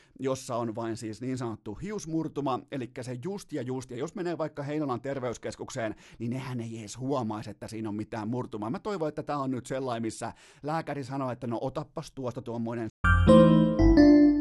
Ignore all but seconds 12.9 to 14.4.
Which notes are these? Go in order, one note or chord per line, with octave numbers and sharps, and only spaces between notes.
G1 F2 D6 F6 G6
E3 A3 D#4 C5
G1 E4
D4 F4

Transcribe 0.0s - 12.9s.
jossa on vain siis niin sanottu hiusmurtuma, eli se just ja just, ja jos menee vaikka Heinolan terveyskeskukseen, niin nehän ei edes huomaisi, että siinä on mitään murtumaa. Mä toivon, että tämä on nyt sellainen, missä lääkäri sanoo, että no otappas tuosta tuommoinen